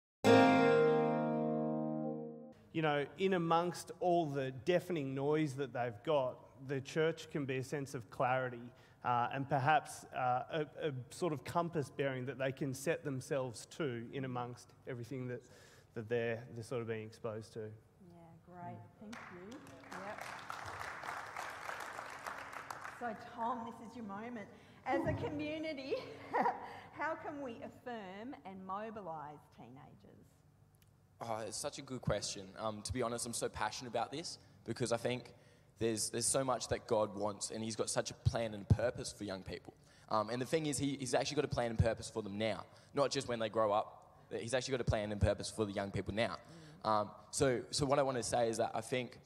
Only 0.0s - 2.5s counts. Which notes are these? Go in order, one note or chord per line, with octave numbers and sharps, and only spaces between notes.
D#3 A#3 C4